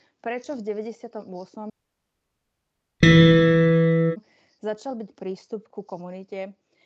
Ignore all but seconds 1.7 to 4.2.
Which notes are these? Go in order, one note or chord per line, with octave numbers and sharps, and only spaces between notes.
E3